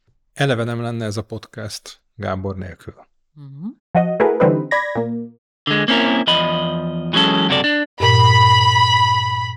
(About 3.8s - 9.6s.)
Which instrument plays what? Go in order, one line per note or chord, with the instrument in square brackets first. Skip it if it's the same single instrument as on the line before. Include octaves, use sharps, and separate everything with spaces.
[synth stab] F3 F#4 D#5
A3 E4 F#4 G#4 A#4 B4
D3 E3 G3 C4 D#4 B4
D5 B5 G#6 A#6
A#2 A#3
[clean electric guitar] D3 G#3
A#3 C4 C#4 E4 A#4
E2 F3 D#5 B5
E3 F#3 G#3 C#4 A4
C#2 F#2 C3 F#4 A4 D5
D4
[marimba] G2 A#2 [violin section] B5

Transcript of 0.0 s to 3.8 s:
Eleve nem lenne ez a podcast Gábor nélkül. Uh-huh.